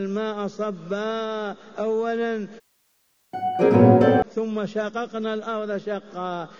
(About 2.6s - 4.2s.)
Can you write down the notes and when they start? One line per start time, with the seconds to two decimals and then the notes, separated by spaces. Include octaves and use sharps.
3.33 F#5
3.59 A#3 C4 G#4 A#4 C5 D5
3.71 A#2 F#3 B3 C#4 F#4
4.01 B3 C4 A4 C5 D5 F#5